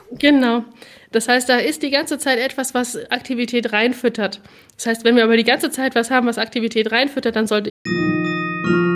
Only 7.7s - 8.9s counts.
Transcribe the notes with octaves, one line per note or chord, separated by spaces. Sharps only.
F3 D#6 A#6 D#7
D#3
F3
D#6 A#6 D#7
F3 C#6 F6 A#6 F7